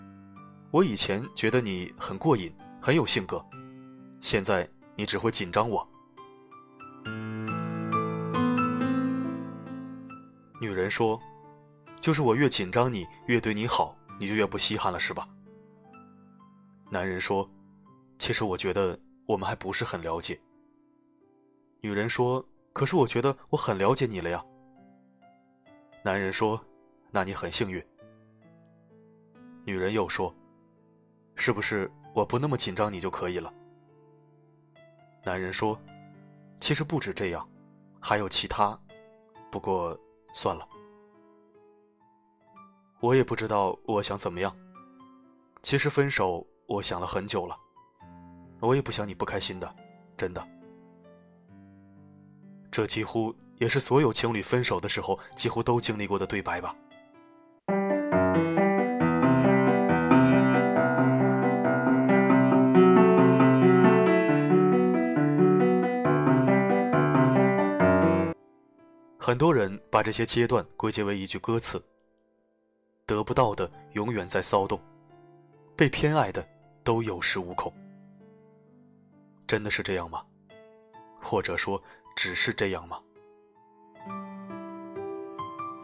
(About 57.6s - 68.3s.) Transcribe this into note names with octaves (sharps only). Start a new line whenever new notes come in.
G3
D4
F#2
E3
G3
B3
E2
C3
G3
B3
E2
C3
G3
B3
C2
C3
G3
B3
C2
C3
G3
C3
C3
F#3
A3
C3
C3
F#3
A3
E4
D3
F#3
B3
E4
D3
F#3
B3
B3
D2
C3
G3
B3
D2
C3
G3
D4
F#2
E3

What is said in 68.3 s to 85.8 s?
很多人把这些阶段归结为一句歌词：“得不到的永远在骚动，被偏爱的都有恃无恐。”真的是这样吗？或者说，只是这样吗？